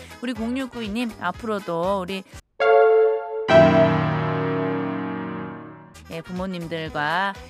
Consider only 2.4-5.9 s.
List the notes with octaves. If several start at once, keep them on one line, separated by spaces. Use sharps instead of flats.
A4 C#5 F5
F#2 A#2 D#3 E5 G5 B5